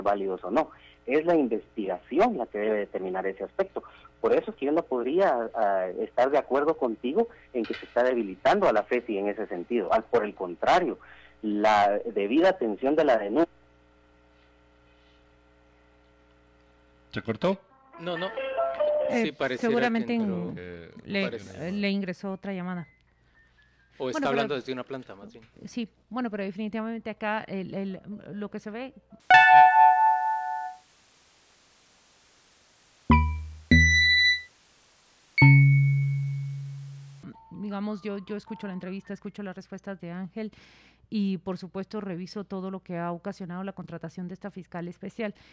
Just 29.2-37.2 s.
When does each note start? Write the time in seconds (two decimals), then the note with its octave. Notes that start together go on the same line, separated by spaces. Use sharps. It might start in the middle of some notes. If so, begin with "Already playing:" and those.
29.30 F#5 A5
33.10 D#2 B5 D7
33.71 E2 B6
35.38 C#3 C#7